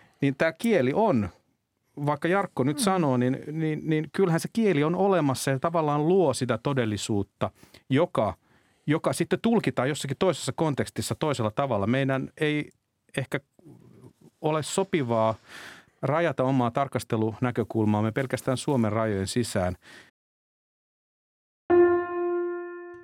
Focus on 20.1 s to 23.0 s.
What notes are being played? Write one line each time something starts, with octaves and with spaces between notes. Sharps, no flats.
F4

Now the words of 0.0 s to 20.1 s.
niin tämä kieli on, vaikka Jarkko nyt mm. sanoo, niin, niin, niin kyllähän se kieli on olemassa ja tavallaan luo sitä todellisuutta, joka, joka sitten tulkitaan jossakin toisessa kontekstissa toisella tavalla. Meidän ei ehkä ole sopivaa rajata omaa tarkastelunäkökulmaamme pelkästään Suomen rajojen sisään–